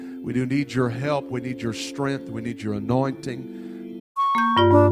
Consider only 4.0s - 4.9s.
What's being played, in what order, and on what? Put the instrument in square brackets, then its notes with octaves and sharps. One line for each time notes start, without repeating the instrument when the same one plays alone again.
[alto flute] C#6
[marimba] A#3 G6
G2 F4 D5
[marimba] G2 [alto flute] D4